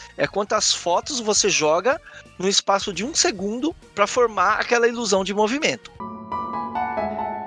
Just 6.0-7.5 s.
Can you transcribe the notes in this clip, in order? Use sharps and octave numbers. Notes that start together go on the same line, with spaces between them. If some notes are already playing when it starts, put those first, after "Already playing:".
Already playing: A2 F#3 A3 B5 D6
B5 D6
G#5 B5
F#5 A5
A2 G#3 E5 G#5
F#5 A5